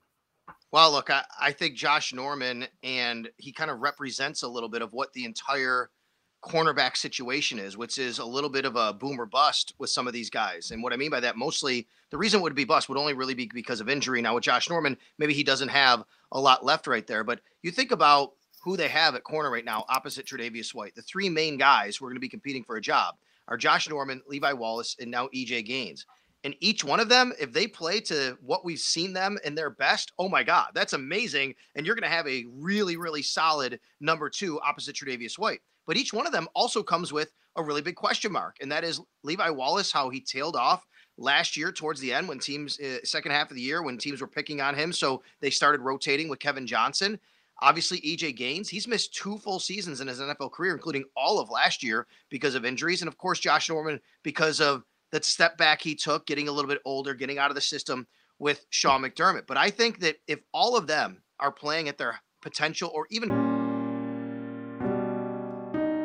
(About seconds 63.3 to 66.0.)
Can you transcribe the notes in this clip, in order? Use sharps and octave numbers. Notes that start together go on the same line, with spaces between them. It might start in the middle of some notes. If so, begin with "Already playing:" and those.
Already playing: A#2 G3 C#4
B2 G3
D#4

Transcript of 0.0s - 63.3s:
Well, look, I, I think Josh Norman and he kind of represents a little bit of what the entire cornerback situation is, which is a little bit of a boom or bust with some of these guys. And what I mean by that, mostly the reason would be bust would only really be because of injury. Now with Josh Norman, maybe he doesn't have a lot left right there, but you think about who they have at corner right now opposite Tre'Davious White. The three main guys who are going to be competing for a job are Josh Norman, Levi Wallace, and now EJ Gaines. And each one of them, if they play to what we've seen them in their best, oh my God, that's amazing. And you're going to have a really, really solid number two opposite Tre'Davious White. But each one of them also comes with a really big question mark, and that is Levi Wallace, how he tailed off last year towards the end when teams, uh, second half of the year, when teams were picking on him. So they started rotating with Kevin Johnson. Obviously, EJ Gaines, he's missed two full seasons in his NFL career, including all of last year because of injuries. And of course, Josh Norman because of that step back he took, getting a little bit older, getting out of the system with Sean McDermott. But I think that if all of them are playing at their potential or even